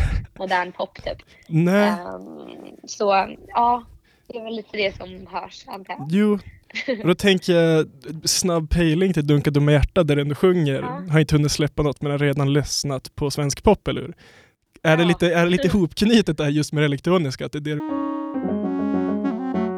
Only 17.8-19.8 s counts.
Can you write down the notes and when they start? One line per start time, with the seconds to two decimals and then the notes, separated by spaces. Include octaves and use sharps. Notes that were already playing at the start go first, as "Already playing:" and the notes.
Already playing: D#4
17.89 C#4
18.34 C4
18.43 F#3
18.48 G#3
18.63 F#3 C#4
18.79 G#3
18.94 F#3
19.08 G#3
19.24 F#3 C#4
19.31 A3
19.39 C4
19.54 F#3 A3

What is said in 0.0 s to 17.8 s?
modern pop typ. Nej, Ehm, så ja, det är väl lite det som hörs antar jag. jo. Och då tänker jag, snabb pejling till Dunka dumma hjärta där den du sjunger, Ja. har inte hunnit släppa något men har redan ledsnat på svensk pop, eller hur? Är det Ja. lite, är det lite hopknutet där just med det elektroniska, att det är det du